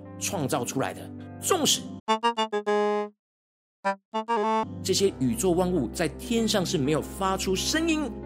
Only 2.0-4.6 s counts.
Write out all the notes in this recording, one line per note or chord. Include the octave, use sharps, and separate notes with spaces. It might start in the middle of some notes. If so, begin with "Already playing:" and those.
A3
A#3
A3
G#3
G#3
G3
A3
A#3
G#3
A3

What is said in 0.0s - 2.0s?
创造出来的。纵使